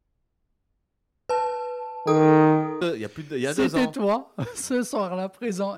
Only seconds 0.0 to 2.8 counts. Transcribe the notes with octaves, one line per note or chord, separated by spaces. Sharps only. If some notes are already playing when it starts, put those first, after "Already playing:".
B4 A5
D#3 A4 D#6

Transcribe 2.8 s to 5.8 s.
deux, il y a plus de, il y a deux C'était toi, ce soir-là présent.